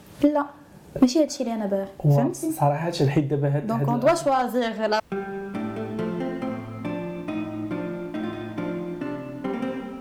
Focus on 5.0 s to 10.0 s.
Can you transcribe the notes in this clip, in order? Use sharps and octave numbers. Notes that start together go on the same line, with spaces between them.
G3
A2 D4
A3
F3 A3
C4
A2 C4
F3 D4
A2 D#4
F3 D4
A2 D#4
F4
D#4
F3 D4
C3 D4
G3 C4
A#3
C4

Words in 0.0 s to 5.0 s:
لا. ماشي هادشي اللي أنا باغي فهمتي؟ صراحة حيت دابا هاد donc on doit choisir la